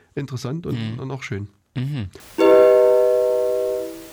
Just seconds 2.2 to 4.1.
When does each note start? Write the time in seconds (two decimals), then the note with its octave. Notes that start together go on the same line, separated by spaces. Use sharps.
2.38 E4 G4 B4 D#5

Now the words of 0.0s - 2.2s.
interessant und, und auch schön. Mhm.